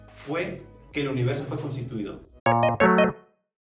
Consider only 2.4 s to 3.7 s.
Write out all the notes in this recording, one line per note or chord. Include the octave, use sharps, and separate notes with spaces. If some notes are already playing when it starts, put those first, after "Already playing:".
A#2 C#5
D#5
F#3 A3 C#5
D#5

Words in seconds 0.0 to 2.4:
fue que el universo fue constituido.